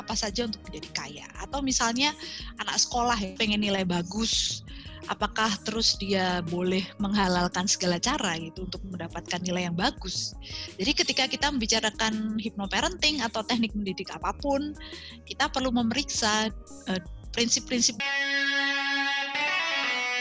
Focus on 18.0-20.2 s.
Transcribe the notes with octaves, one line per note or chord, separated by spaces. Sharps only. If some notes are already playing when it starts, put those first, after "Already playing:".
Already playing: C#4
D4
F#4
E4
C#4
B3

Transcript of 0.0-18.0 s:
apa saja untuk menjadi kaya? Atau misalnya anak sekolah yang pengen nilai bagus, apakah terus dia boleh menghalalkan segala cara gitu untuk mendapatkan nilai yang bagus? Jadi ketika kita membicarakan hypnoparenting atau teknik mendidik apa pun, kita perlu memeriksa uh, prinsip-prinsip